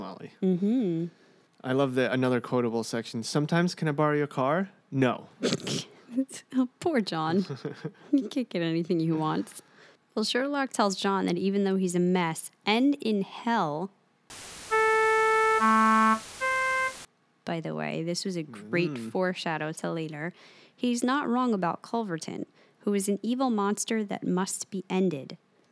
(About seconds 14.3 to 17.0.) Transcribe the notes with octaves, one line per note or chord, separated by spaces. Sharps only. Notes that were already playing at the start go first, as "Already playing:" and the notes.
A4
A3
C5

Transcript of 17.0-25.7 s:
by the way, this was a great mm. foreshadow to later, he's not wrong about Culverton, who is an evil monster that must be ended.